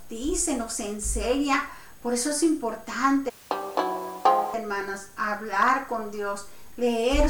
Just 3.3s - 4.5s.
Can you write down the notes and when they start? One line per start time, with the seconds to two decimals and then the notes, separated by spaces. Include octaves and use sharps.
3.51 G3
3.77 F#3 E4
4.25 F3 G#3 G5